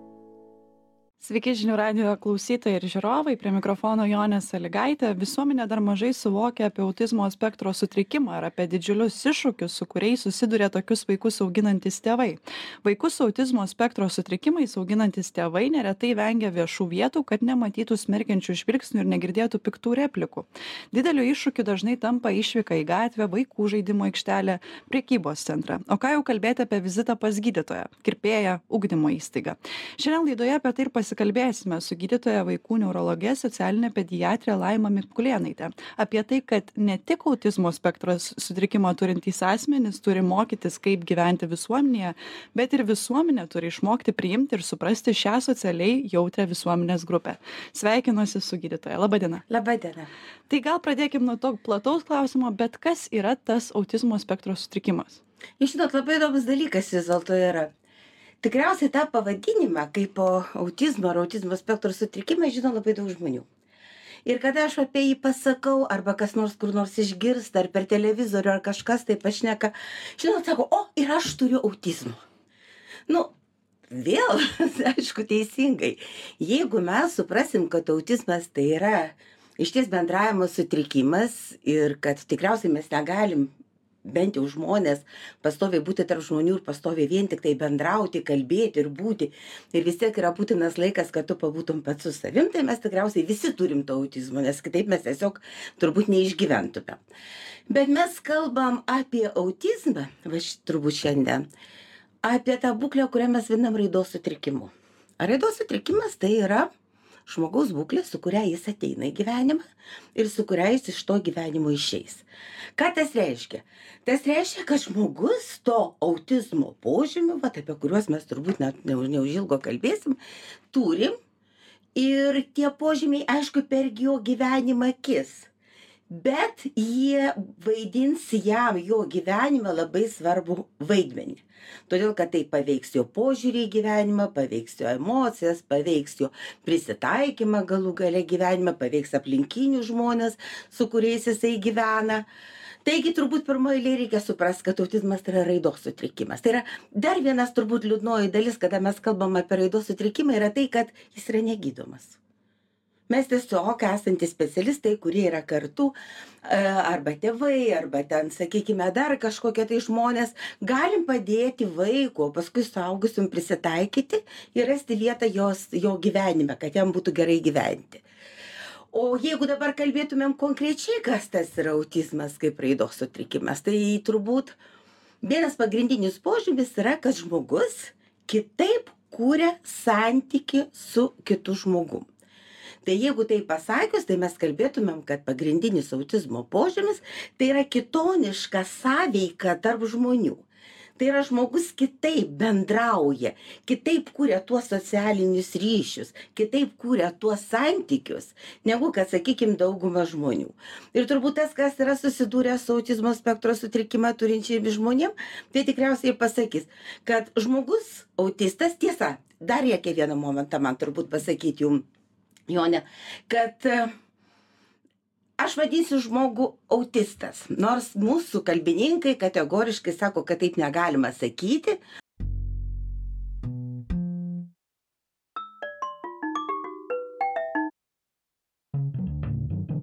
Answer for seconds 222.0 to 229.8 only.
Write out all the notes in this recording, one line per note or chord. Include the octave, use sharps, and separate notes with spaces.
F#1
B2
F3
E6
D5
C6
F4
D#4
D6
G4
F#4
B4
G5
E5
D#4
C#3
C3 F#3
D2
D2 A2 C#3
G2 D#3 F#3
B2 D3 E3 G#3